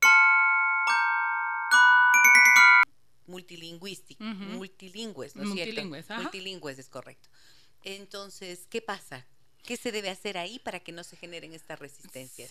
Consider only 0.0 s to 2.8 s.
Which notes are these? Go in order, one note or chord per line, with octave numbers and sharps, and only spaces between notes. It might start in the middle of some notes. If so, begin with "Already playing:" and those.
A5 C6 F6 C#7
A#5 D6 G6
B5 D6 F#6
D7
C#7
B6
C7
B5 D6 F6 C#7